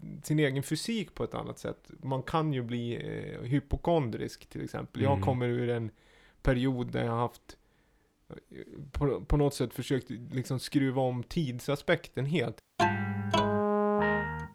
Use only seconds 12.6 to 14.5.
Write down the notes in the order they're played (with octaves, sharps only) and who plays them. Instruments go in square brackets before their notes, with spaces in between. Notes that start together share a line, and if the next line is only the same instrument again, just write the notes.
[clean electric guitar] G#2 G3 [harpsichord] F4 G#5 A5
[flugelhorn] G#3 [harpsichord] E4 B4
[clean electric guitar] D#2 A#4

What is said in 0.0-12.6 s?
sin egen fysik på ett annat sätt. Man kan ju bli eh, hypokondrisk till exempel. Jag Mm. kommer ur en period där jag har haft på, på något sätt försökt liksom skruva om tidsaspekten helt.